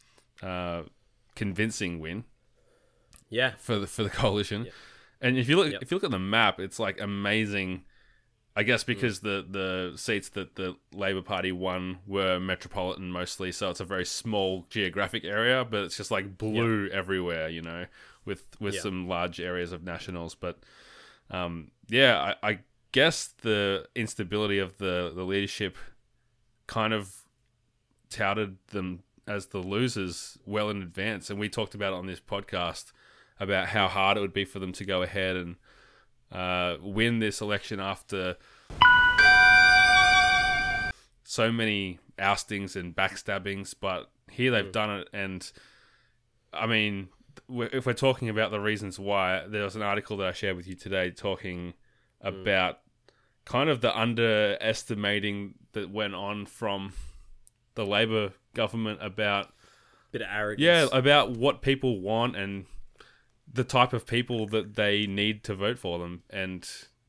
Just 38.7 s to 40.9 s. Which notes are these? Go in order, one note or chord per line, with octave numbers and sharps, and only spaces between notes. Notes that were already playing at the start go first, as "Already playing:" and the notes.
B5 F#6
F#5 D6 G6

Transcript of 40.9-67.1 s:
so many oustings and backstabbings. But here they've done it, and I mean, if we're talking about the reasons why, there was an article that I shared with you today talking about kind of the underestimating that went on from the Labor government about bit of arrogance. yeah, about what people want and the type of people that they need to vote for them and